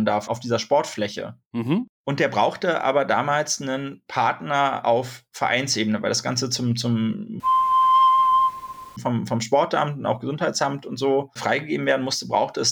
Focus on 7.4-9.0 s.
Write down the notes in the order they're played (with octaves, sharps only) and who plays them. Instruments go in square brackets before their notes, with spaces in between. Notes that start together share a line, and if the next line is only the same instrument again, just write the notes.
[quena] C6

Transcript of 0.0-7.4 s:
darf auf dieser Sportfläche. Mhm. Und der brauchte aber damals einen Partner auf Vereinsebene, weil das Ganze zum, zum,